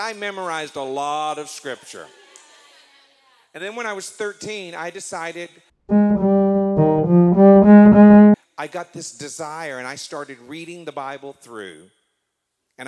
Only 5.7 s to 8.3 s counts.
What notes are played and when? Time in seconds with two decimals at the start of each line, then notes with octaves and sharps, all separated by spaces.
5.90 G#3
6.19 G3
6.78 D#3
7.07 F3
7.36 G3
7.66 G#3
7.95 G#3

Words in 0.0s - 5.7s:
I memorized a lot of scripture. And then when I was 13, I decided